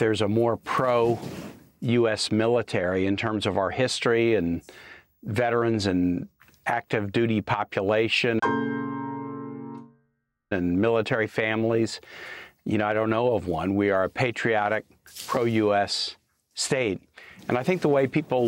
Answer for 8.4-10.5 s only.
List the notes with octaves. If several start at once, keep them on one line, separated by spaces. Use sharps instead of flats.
A#2 C#3 A4 A#5 C6 G6